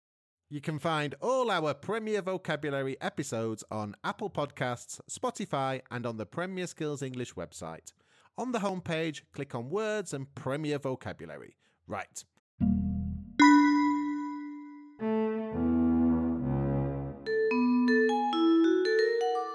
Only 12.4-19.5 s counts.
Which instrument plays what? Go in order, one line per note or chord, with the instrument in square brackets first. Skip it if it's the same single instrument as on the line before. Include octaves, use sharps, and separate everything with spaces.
[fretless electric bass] E1 G3 A#3
[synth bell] D4 B5 B6
[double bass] A3
E2
C#2
[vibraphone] A4
B3
A4
G#5
E4
F#4
A4
A#4
F#5
D6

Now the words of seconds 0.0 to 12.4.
You can find all our Premier Vocabulary episodes on Apple Podcasts, Spotify, and on the Premier Skills English website. On the homepage, click on Words and Premier Vocabulary. Right,